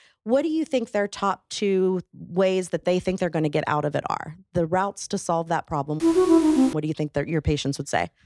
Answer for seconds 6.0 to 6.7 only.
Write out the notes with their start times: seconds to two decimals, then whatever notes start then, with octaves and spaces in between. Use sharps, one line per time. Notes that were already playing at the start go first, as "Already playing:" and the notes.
6.01 E4
6.15 F#4
6.28 E4
6.42 D#4
6.56 C4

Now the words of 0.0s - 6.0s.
What do you think their top two ways that they think they're going to get out of it are? The routes to solve that problem.